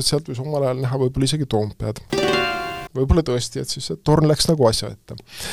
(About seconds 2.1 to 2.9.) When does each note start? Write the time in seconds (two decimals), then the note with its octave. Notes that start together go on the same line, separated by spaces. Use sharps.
2.13 G4
2.18 D5
2.23 F#4
2.28 C5
2.33 F5